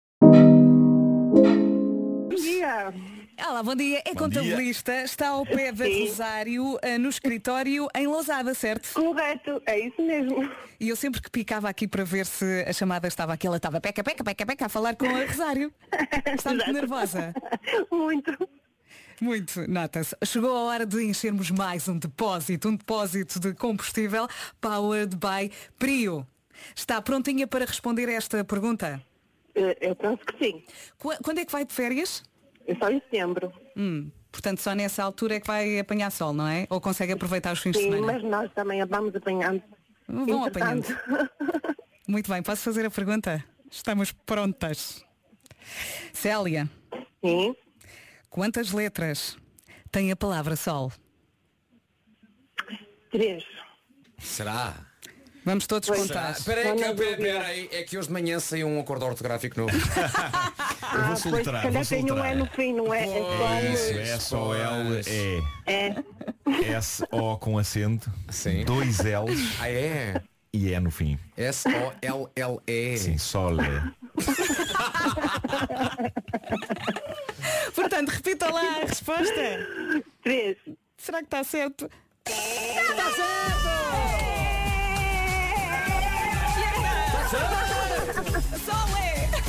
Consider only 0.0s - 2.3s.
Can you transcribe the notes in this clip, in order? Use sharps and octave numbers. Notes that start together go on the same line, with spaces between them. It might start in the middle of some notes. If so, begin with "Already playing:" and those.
D#3 G3 B3 D#4
G#3 C#4 E4 G#4 C5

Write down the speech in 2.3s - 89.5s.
bom dia. Olá, bom dia. É Bom contabilista, está ao pé da Sim. Rosário eh, no escritório em Lousada, certo? Correto, é isso mesmo. E eu sempre que picava aqui para ver se a chamada estava aqui, ela estava peca, peca, peca, peca a falar com a Rosário. Está muito nervosa. Muito. Muito, nota-se. Chegou a hora de enchermos mais um depósito, um depósito de combustível powered by Prio. Está prontinha para responder esta pergunta? Eh, Eu penso que sim. Qu- Quando é que vai de férias? É só em setembro. Hum, portanto, só nessa altura é que vai apanhar sol, não é? Ou consegue aproveitar os fins de Sim, semana? mas nós também vamos apanhando. Vão apanhando. Muito bem, posso fazer a pergunta? Estamos prontas. Célia. Sim. Quantas letras tem a palavra sol? Três. Será? Vamos todos Pois. contar. Espera aí, Não, que- espera aí, é que hoje de manhã saiu um acordo ortográfico novo. Eu Ah, vou se soltar, vou calhar tem um. E no fim, não é? É só Isso, um- S O L E É. S O com acento, Sim. dois L's Ah, é? e E no fim. S-O-L-L-E. Sim, sole. Portanto, repita lá a resposta. Três. Será que está certo? Sole!